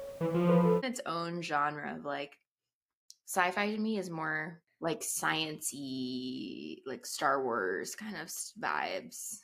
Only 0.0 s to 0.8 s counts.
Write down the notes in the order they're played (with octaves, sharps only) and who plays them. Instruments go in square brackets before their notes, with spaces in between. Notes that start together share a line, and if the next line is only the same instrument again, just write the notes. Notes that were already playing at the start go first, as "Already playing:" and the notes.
Already playing: [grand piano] C#5
[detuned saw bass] E3
F3
[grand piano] B4
A4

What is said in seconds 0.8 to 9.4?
its own genre of like sci-fi to me is more like sciency, like Star Wars kind of vibes.